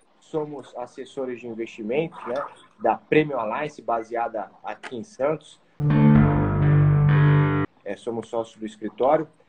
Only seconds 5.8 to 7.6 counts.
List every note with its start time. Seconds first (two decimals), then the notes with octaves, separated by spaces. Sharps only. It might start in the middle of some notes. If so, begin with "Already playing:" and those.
Already playing: D3
5.90 A3
6.15 G1
6.62 D3
7.08 G2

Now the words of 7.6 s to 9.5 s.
É, somos sócios do escritório.